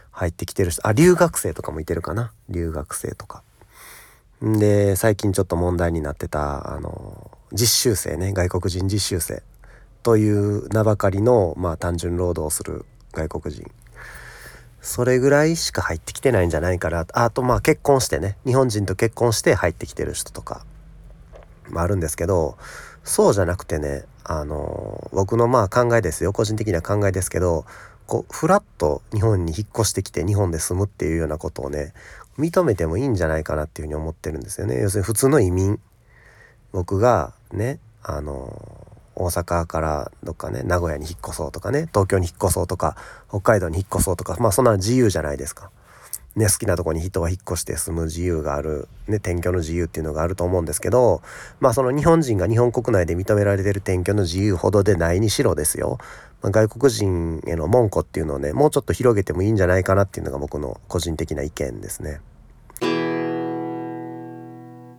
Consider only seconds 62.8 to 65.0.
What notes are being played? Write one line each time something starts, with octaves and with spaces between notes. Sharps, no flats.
B2 E3 G#4 D6